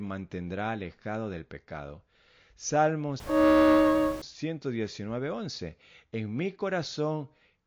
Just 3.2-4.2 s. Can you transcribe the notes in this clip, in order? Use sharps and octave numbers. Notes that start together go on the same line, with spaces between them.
D#4 C#5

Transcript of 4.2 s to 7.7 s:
119:11. En mi corazón